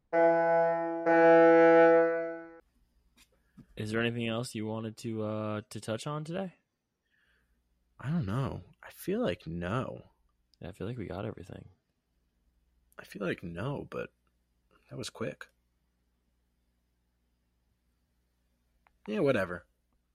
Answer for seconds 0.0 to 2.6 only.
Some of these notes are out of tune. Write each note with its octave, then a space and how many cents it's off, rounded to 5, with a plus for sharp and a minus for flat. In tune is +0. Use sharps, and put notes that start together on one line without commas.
E3 +20
E3 +10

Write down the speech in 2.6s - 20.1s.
Is there anything else you wanted to uh to touch on today? I don't know. I feel like no. Yeah, I feel like we got everything. I feel like no, but that was quick. yeah, whatever.